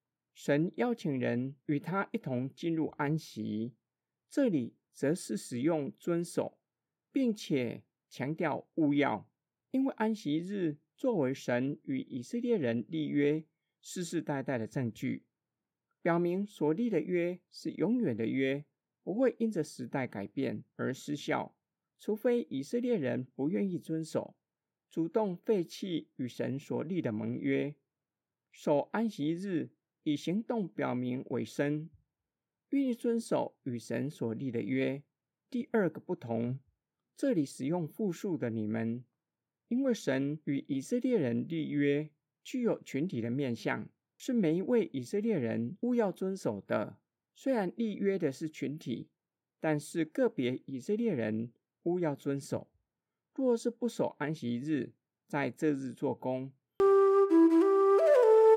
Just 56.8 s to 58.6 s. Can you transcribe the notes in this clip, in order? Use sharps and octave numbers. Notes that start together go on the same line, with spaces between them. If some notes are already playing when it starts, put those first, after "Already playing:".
Already playing: G4
E4
E4
G4
E5
D5
B4
A4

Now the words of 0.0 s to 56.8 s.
神邀请人与他一同进入安息。这里则是使用遵守，并且强调勿要，因为安息日作为神与以色列人立约世世代代的证据。表明所立的约是永远的约，不会因着时代改变而失效，除非以色列人不愿意遵守，主动废弃与神所立的盟约。守安息日以行动表明委身，愿意遵守与神所立的约。第二个不同，这里使用复数的你们，因为神与以色列人立约具有群体的面向。是每一位以色列人务要遵守的。虽然立约的是群体，但是个别以色列人务要遵守。若是不守安息日，在这日做工，